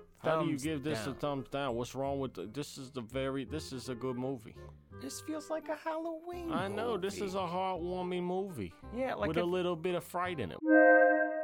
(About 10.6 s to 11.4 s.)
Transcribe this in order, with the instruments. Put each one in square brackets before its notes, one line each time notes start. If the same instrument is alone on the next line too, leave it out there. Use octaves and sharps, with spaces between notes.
[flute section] D#4
C5
D#5
F5